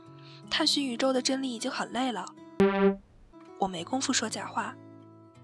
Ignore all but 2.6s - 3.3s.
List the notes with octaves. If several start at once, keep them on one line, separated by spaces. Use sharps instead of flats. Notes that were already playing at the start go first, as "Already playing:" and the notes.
Already playing: G3